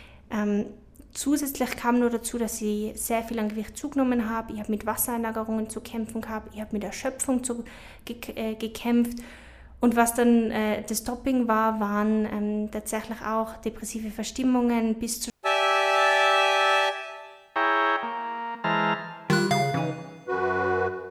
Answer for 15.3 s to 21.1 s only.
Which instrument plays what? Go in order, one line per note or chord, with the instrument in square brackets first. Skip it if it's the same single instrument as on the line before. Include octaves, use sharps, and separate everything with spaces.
[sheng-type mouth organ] G4 D5 E5 G#5 A5 E6
[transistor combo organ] E4 G#4 C#5 G5 A#5
A#3
E3 G#3 C5 A5 A#5 F6
[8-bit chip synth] D#3 F#6 [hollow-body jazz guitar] G3 [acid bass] F4
[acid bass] C#3 [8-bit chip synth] F5
[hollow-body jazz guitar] C#3 D#4 [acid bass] E3
[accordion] F#2 F#4 B4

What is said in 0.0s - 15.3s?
Ähm, Zusätzlich kam nur dazu, dass ich sehr viel an Gewicht zugenommen habe. Ich habe mit Wassereinlagerungen zu kämpfen gehabt. Ich habe mit Erschöpfung zu, ge, äh, gekämpft. Und was dann äh, das Topping war, waren ähm, tatsächlich auch depressive Verstimmungen bis zu